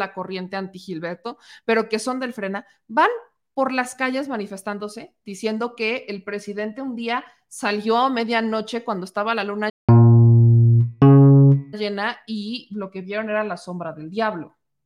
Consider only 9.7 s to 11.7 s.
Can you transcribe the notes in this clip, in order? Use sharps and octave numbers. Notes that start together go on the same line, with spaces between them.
A#2
C#3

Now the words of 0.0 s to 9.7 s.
la corriente anti-Gilberto, pero que son del Frena, van por las calles manifestándose, diciendo que el presidente un día salió a medianoche cuando estaba la luna